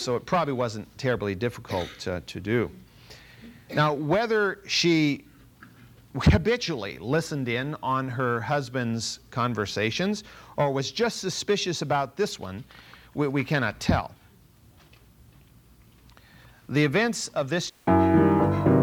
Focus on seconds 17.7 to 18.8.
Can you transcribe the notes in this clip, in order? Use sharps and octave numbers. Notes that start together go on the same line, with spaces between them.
F#2 E4
D#3 G3
G1
C3 D#3 F#3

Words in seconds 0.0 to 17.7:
so it probably wasn't terribly difficult uh, to do. Now, whether she habitually listened in on her husband's conversations or was just suspicious about this one, we, we, cannot tell. The events of this